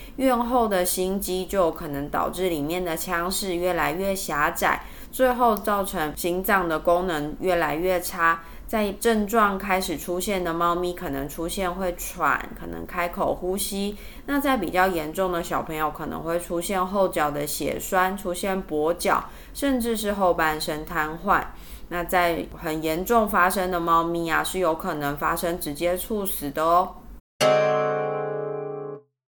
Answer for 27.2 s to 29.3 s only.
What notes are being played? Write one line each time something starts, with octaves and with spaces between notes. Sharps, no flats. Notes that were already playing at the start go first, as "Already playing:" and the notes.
D3 G#3 C4 F#4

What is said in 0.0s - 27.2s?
越厚的心肌就有可能导致里面的腔室越来越狭窄，最后造成心脏的功能越来越差。在症状开始出现的猫咪，可能出现会喘，可能开口呼吸。那在比较严重的小朋友，可能会出现后脚的血栓，出现跛脚，甚至是后半身瘫痪。那在很严重发生的猫咪啊，是有可能发生直接猝死的哦。